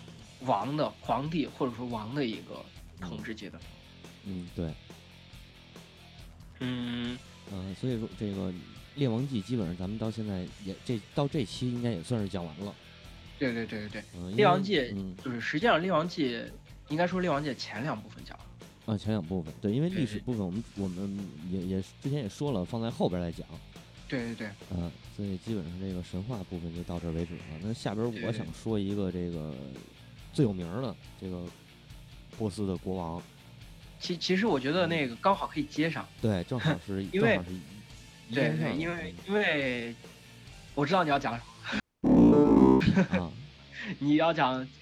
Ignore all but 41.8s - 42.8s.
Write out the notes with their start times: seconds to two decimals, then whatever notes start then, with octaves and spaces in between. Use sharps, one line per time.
42.03 D1
42.16 A#1
42.32 D3
42.45 A1
42.56 C2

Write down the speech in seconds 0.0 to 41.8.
王的皇帝或者说王的一个统治阶段。嗯，对，嗯，呃，所以说这个《列王纪》基本上咱们到现在也这到这期应该也算是讲完了。对对对对对，嗯，《列王纪》嗯就是实际上《列王纪》应该说《列王纪》前两部分讲了。啊前两部分对，因为历史部分我们我们也也之前也说了，放在后边来讲。对对对，嗯，所以基本上这个神话部分就到这儿为止了。那下边我想说一个这个最有名儿的这个波斯的国王，其其实我觉得那个刚好可以接上。对，正好是 因为对对，因为因为我知道你要讲什